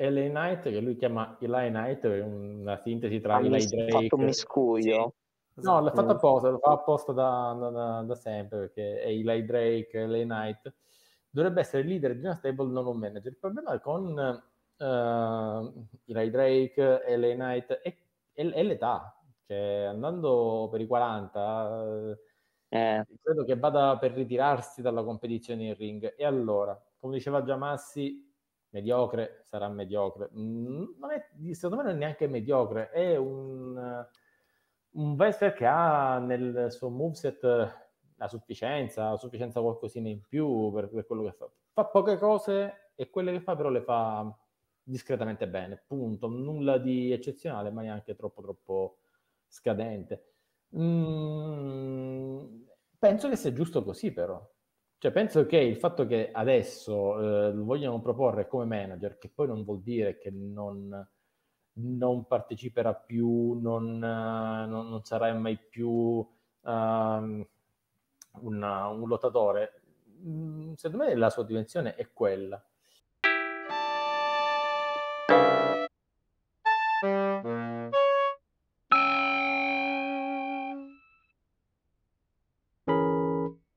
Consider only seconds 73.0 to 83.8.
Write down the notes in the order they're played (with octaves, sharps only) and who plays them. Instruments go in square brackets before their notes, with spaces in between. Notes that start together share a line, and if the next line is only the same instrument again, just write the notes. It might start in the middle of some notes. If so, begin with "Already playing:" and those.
[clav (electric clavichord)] E4 G4
[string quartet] D5 [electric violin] A5
[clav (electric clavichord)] C2 C#3 [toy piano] D4 B4 F5 [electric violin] E5
[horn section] A5
G3
A#2
C#5
[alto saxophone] C#4 [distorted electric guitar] G5 G#5 [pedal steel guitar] E6
[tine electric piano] G1 E3 C#4 G#4 A#4 B5